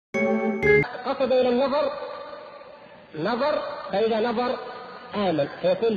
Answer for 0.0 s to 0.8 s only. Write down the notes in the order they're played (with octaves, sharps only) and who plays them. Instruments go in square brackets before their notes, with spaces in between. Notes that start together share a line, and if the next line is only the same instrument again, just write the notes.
[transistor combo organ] A3 G4 [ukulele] C#5 [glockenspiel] C#7
[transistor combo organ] D2 [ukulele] G#4 [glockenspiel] G#6 C7